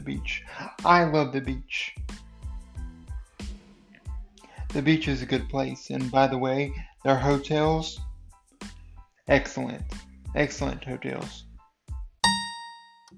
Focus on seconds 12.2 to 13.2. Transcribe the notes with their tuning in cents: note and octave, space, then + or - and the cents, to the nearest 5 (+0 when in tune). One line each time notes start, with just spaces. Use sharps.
A#5 +0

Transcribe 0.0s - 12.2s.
beach. I love the beach. The beach is a good place, and by the way, their hotels, excellent. Excellent hotels.